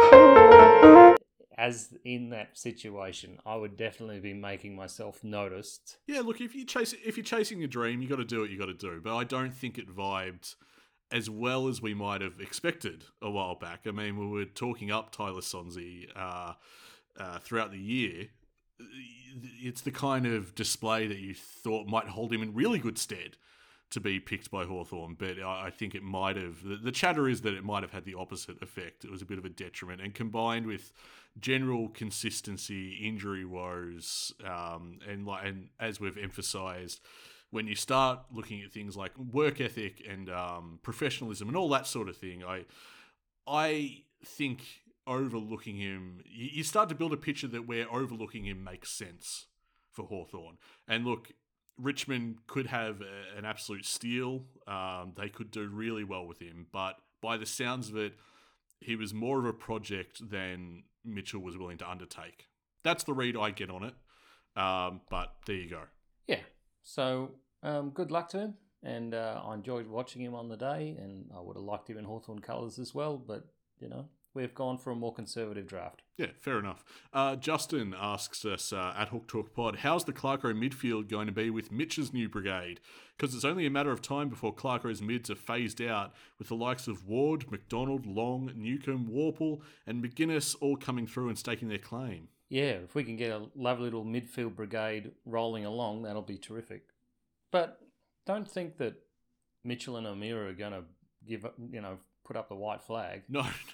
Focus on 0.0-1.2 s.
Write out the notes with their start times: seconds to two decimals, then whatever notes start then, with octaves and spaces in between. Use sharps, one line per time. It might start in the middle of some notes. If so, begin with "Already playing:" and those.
Already playing: A#4
0.12 C#4 C5
0.20 D#4
0.26 C#4
0.36 A#3 A4
0.47 A#3 A#4
0.59 A3 A4
0.83 D#4 A#4
0.96 F4